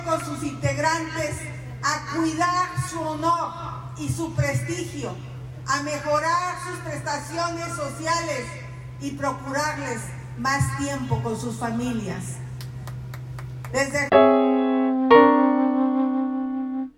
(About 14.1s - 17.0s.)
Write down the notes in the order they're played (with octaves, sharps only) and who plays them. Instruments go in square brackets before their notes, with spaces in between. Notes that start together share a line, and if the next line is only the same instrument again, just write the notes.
[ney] C4 [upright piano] G#4 C#5 E5
[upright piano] D4 C#6 [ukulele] A#4